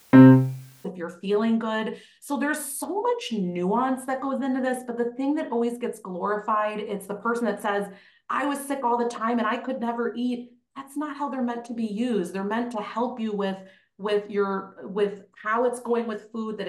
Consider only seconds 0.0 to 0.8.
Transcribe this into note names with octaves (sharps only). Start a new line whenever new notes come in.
C3 C4